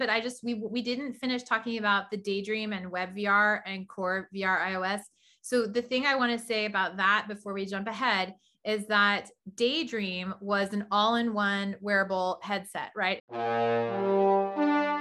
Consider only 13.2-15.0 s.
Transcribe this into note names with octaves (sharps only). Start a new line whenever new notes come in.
A#2
G3
D4